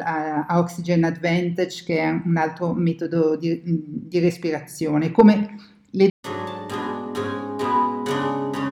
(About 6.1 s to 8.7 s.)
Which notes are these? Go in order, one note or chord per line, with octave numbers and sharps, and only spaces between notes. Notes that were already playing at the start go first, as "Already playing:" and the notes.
G#2 F#3 A3 D4 G#5
A5
B2 G#3 D4 G#5
G#2 G#3 C#4 G#5
B2 G#3 B3 E4
C#3 G#3 D4 F#5
C#3 G#3 C#4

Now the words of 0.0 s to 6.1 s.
a, a, Oxygen Advantage, che è un altro metodo di, di respirazione, come le